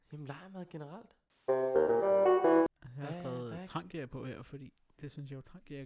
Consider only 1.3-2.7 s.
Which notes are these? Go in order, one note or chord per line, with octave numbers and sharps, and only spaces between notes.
C3
D#2
A#2
G3
F#4
E3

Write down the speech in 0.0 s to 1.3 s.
jamen legemad generelt.